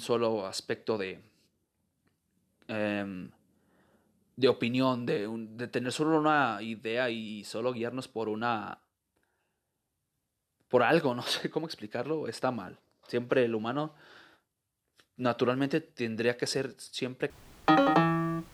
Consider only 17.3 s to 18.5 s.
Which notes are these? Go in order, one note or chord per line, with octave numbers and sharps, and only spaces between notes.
D#3
C#4
D#3
E3